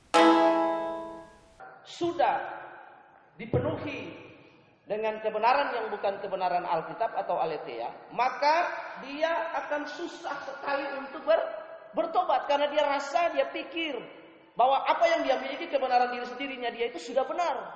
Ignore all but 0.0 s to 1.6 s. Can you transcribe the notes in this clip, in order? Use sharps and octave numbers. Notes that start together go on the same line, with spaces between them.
E3 G#3 A3 E4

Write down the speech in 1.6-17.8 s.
sudah dipenuhi dengan kebenaran yang bukan kebenaran Alkitab atau Aletheia, maka dia akan susah sekali untuk ber, bertobat karena dia rasa, dia pikir bahwa apa yang dia miliki kebenaran diri sendirinya dia itu sudah benar.